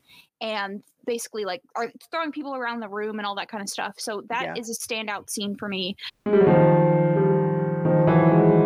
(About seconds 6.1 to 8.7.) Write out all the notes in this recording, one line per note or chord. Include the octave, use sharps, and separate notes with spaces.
G#3
G3
F#3
D#3 F3
F3 G3
D#3 F3
E3 F#3
F#3 G#3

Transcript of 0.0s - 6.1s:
and basically like are throwing people around the room and all that kind of stuff. So that is Yeah. a standout scene for me.